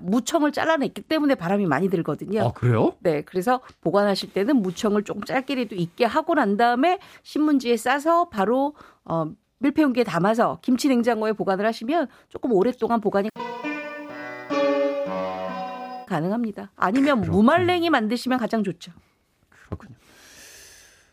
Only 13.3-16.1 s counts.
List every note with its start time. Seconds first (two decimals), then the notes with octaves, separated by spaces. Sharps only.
13.36 A#3 B4
13.64 D4
14.09 B2
14.50 C#4 D4 G#4
15.06 F#2
15.49 B3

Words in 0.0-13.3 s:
무청을 잘라냈기 때문에 바람이 많이 들거든요. 아, 그래요? 네. 그래서 보관하실 때는 무청을 조금 짧게라도 있게 하고 난 다음에 신문지에 싸서 바로 어 밀폐용기에 담아서 김치 냉장고에 보관을 하시면 조금 오랫동안 보관이